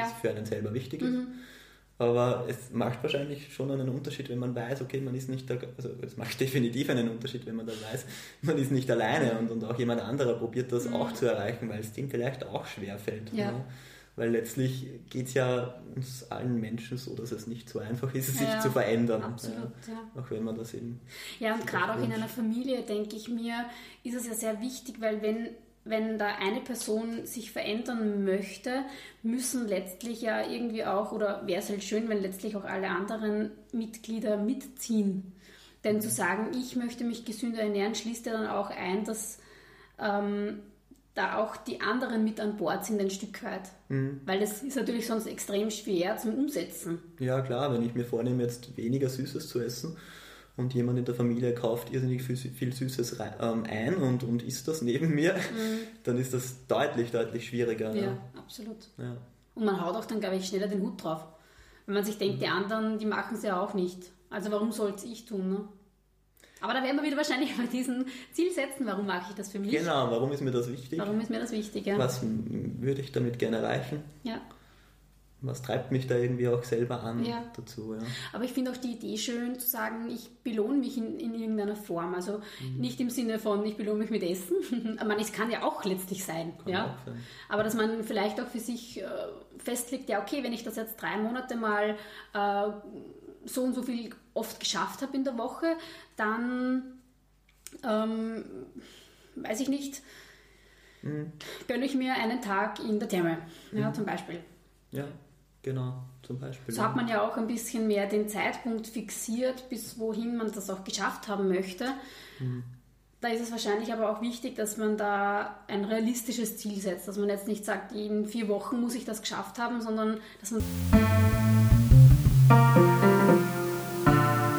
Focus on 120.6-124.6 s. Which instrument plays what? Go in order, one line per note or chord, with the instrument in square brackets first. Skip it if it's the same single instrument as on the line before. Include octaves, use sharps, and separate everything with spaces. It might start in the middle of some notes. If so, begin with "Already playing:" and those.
Already playing: [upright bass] F2
[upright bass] G2 [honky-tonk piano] A3
[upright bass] A2
A#2
C3
D3
A#2
C3
[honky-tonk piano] A#3
F3
G3
G3
F3
[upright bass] A#2 [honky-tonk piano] D3